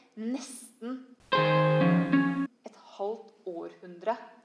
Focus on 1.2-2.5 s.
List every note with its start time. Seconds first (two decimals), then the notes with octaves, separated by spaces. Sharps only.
1.33 D#3 G#4 C5
1.81 F3 C#4
2.13 C#4